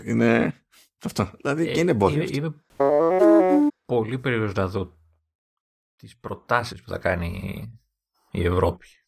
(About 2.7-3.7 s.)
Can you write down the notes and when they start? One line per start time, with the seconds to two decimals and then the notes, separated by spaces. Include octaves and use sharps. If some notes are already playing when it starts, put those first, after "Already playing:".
2.80 C#3
2.90 D3
3.00 E3
3.10 F#3
3.20 G#3 E4 F#4
3.40 F#3
3.49 D4